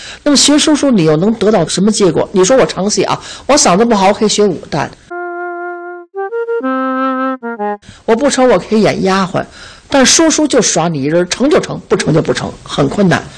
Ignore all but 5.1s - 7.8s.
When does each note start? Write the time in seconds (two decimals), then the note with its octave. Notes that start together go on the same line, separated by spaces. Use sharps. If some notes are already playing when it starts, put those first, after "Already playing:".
Already playing: F4
6.15 G4
6.30 A#4
6.47 A#4
6.62 C4
7.42 A#3
7.58 G#3